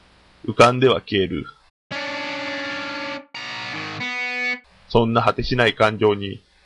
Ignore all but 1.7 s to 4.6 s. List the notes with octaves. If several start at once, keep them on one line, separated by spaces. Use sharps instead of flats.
C#4 D4
B3 A#5
G#2 D#3
B3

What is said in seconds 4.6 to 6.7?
そんな果てしない感情に、